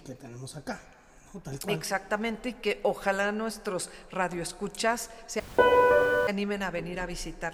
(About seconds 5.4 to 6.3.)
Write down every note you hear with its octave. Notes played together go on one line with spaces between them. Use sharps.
B4
D5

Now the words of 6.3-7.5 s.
animen a venir a visitar